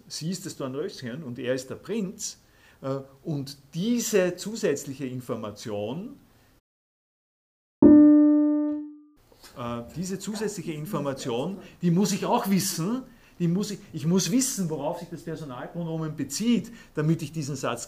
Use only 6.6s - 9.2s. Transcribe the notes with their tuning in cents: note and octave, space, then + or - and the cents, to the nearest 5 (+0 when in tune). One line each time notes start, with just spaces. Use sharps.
D4 +25